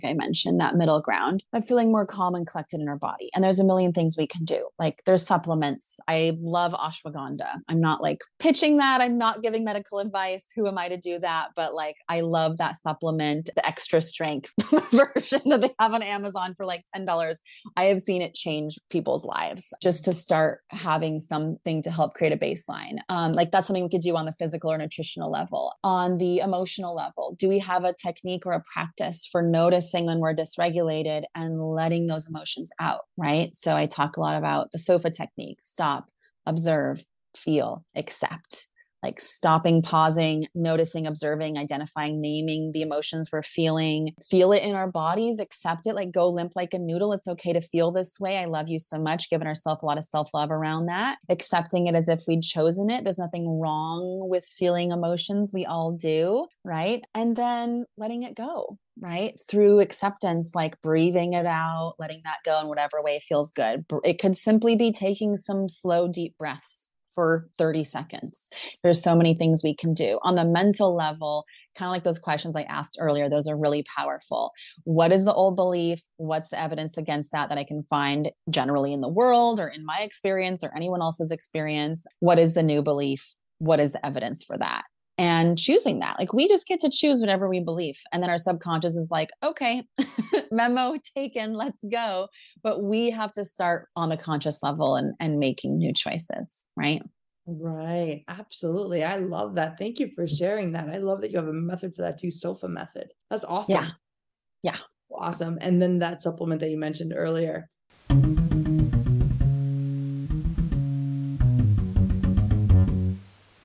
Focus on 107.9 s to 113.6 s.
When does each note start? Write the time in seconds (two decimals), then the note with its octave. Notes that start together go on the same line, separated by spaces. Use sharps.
108.10 C#3
108.23 D#3
108.37 E3
108.51 D#3
108.65 D#3
108.79 A#2
108.93 A#2
109.06 B2
109.20 C#3
109.30 B2
109.41 C#3
110.30 D#3
110.45 E3
110.58 E3
110.72 C#3
111.40 B2
111.59 G#2
111.78 F#2
111.96 F#2
112.10 F#2
112.23 F#2
112.37 G#2
112.51 G#2
112.69 F#2
112.88 F#2